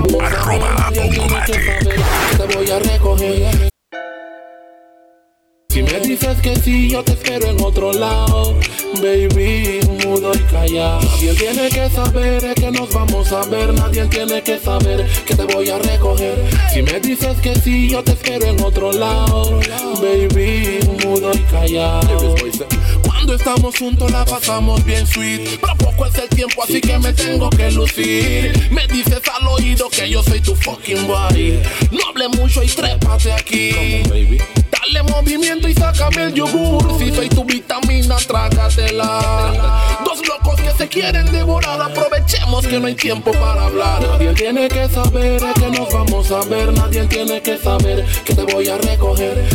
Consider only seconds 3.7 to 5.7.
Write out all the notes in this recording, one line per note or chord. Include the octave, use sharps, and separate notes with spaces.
E4 C5 E5 F5 F#6